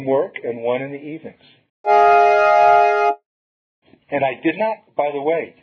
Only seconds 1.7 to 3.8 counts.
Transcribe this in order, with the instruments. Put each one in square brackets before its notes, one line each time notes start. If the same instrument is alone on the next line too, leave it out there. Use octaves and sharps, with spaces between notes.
[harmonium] G#4 D#5 F5 G#5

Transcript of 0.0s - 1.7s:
work, and one in the evenings.